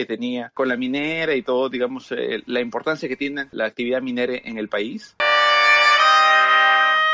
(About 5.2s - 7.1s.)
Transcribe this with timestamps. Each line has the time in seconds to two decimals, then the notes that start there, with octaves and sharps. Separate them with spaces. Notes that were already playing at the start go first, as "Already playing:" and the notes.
Already playing: A#3 C#4 F#4 D5
5.96 G3 C4 E4 G4 D#5
6.45 D#5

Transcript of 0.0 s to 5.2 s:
tenía con la minera y todo, digamos, eh, la importancia que tiene la actividad minera en el país,